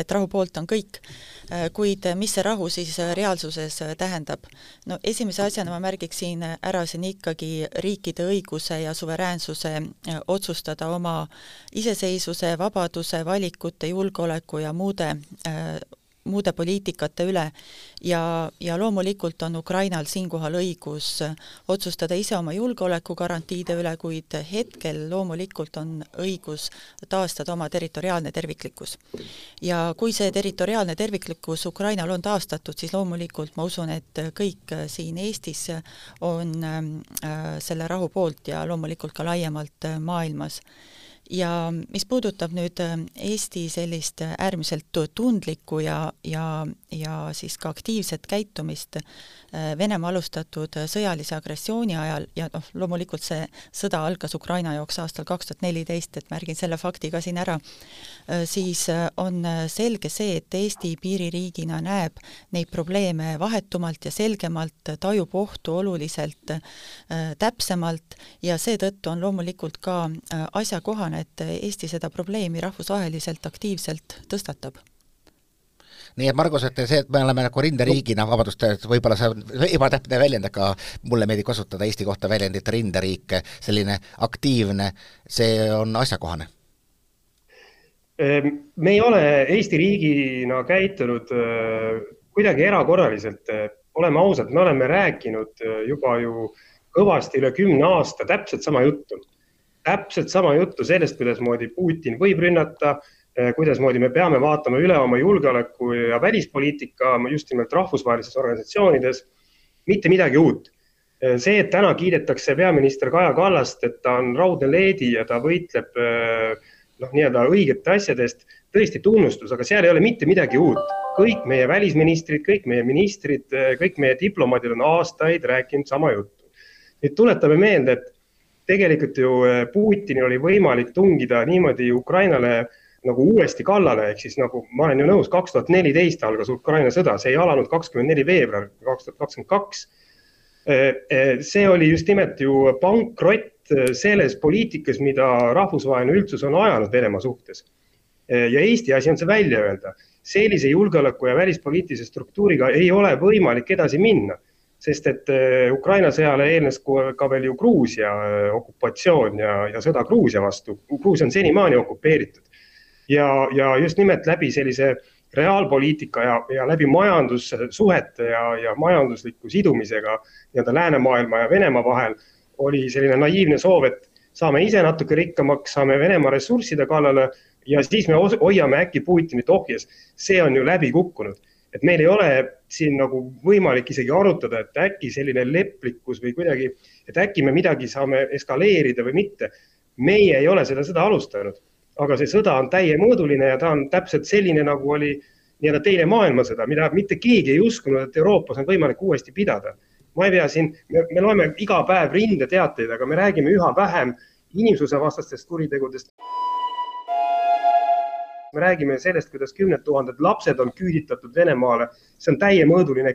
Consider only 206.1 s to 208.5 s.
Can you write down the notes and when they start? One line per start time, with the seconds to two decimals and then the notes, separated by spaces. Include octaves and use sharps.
206.21 B5
207.08 F5 G#5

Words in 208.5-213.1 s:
me räägime sellest, kuidas kümned tuhanded lapsed on küüditatud Venemaale. see on täiemõõduline